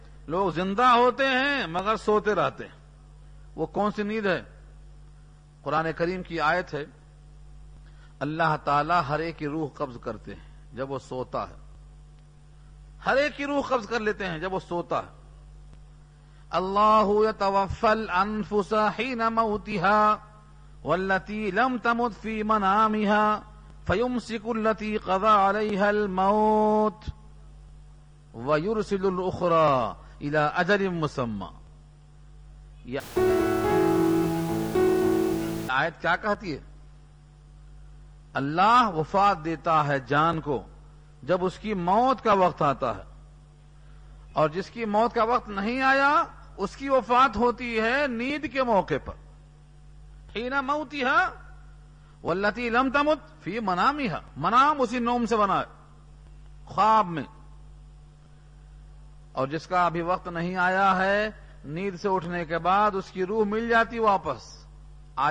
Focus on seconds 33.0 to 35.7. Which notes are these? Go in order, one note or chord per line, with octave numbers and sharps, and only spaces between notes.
A2 F#4
E4
A2 F#4
G#4
E3 F#4
E3
E3
A2
A2 F#4
A2
E3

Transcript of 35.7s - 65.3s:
آیت کیا کہتی ہے؟ اللہ وفات دیتا ہے جان کو جب اس کی موت کا وقت آتا ہے۔ اور جس کی موت کا وقت نہیں آیا، اس کی وفات ہوتی ہے نیند کے موقع پر۔ ہینا موتی ہے ولتی لم تمت فی منامی ہے منام اسی نوم سے بنا ہے، خواب میں۔ اور جس کا ابھی وقت نہیں آیا ہے، نیند سے اٹھنے کے بعد اس کی روح مل جاتی واپس، آ